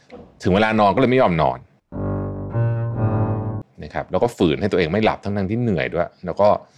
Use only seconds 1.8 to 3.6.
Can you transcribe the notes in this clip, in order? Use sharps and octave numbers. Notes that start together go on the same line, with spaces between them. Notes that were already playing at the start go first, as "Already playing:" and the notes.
G1
A#2
G1 A2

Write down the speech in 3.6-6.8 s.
นะครับแล้วก็ฝืนให้ตัวเองไม่หลับทั้งทั้งที่เหนื่อยด้วย แล้วก็